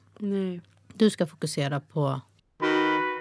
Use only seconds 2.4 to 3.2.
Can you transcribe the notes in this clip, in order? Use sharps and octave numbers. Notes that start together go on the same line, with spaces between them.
D#3 F#4 B4 B5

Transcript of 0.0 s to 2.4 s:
Nej. Du ska fokusera på